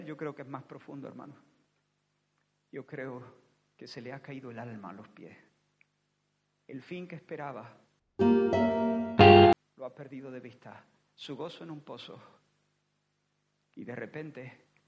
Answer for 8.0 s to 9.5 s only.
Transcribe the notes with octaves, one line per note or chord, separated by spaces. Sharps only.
A#3 F4 G4
A#3 E5
G2 F4 G4 G#4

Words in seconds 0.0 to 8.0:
Yo creo que es más profundo, hermano. Yo creo que se le ha caído el alma a los pies. El fin que esperaba